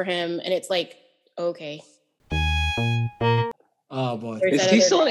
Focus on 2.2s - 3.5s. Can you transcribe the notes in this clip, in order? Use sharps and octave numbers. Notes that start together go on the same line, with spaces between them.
D#2 G#5
A#2
A#2 A#3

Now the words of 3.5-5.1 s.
Oh boy. There's Is he other still in.